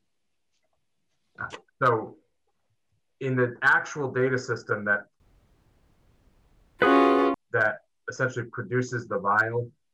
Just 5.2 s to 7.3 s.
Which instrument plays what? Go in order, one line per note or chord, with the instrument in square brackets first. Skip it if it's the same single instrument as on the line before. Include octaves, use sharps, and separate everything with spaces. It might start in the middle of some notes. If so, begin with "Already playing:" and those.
[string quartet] C#4 F4 [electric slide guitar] F#4 G#4 B4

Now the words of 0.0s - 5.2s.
So, in the actual data system that